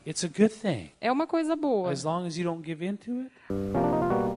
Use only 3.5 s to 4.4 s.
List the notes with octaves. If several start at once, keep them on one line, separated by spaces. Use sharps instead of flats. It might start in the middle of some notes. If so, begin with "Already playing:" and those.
Already playing: G2
C3 F3 A#3 C#4
D4
D#4
F4
B2 G3 A#3 F#4